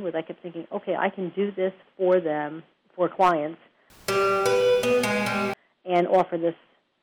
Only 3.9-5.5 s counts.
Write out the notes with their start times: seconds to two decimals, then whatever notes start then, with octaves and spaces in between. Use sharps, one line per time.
4.08 G3
4.46 B4
4.83 B3
5.03 G#3
5.26 G3